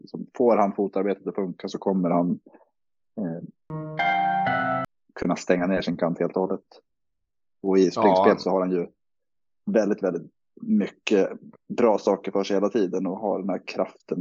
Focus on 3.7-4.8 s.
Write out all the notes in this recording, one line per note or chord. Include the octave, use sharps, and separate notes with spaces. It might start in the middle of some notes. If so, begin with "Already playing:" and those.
Already playing: D#3
F#3 F5 G5
C3 E5 F#5